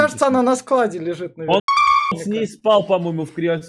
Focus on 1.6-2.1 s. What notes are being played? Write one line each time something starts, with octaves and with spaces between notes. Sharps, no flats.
C#6
D6
C#6